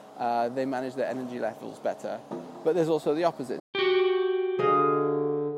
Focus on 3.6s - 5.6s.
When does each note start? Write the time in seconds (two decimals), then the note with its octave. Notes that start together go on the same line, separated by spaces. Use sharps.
3.75 F#4 G4
4.59 D3 G#4 D#5 F5